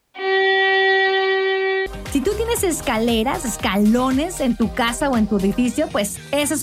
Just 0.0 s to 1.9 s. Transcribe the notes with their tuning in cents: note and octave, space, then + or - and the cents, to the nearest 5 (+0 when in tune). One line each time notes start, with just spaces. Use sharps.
G4 -35